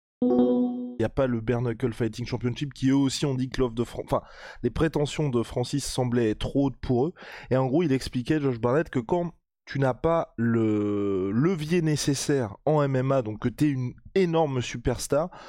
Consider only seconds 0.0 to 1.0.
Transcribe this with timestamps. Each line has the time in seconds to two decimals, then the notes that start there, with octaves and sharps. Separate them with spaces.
0.22 B3
0.30 F#4
0.39 B3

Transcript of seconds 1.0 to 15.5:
y a pas le Bare Fighting Championship qui eux aussi ont dit que l'offre de enfin les prétentions de Francis semblaient trop hautes pour eux. Et en gros il expliquait Josh Barnett que quand tu n'as pas le levier nécessaire en MMA, donc que tu es une énorme superstar,